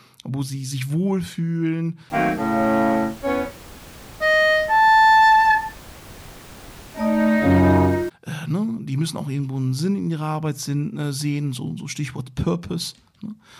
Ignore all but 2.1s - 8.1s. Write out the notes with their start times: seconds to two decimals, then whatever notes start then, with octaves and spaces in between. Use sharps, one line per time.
2.12 D#3 F#3 A3 A#3 C4
2.36 A2 C#3
3.23 E2 B3 C#4
4.22 D#5
4.70 A5
6.97 A3 D#4 D5 D#6
7.42 F#2 C#3 F4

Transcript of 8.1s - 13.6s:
Äh, ne? Die müssen auch irgendwo einen Sinn in ihrer Arbeit äh, sehen. So, so Stichwort Purpose. Ne?